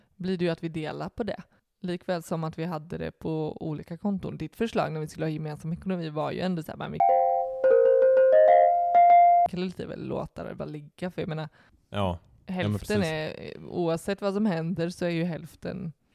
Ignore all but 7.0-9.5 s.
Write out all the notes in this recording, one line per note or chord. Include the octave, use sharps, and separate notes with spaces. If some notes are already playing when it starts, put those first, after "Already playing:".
Already playing: F5 G5
C5
C5
A#4
C5
C5
C5
D#5
F5
F5
F5